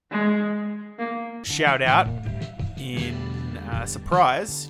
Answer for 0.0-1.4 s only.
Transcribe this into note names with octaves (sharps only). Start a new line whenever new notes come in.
G#3
A#3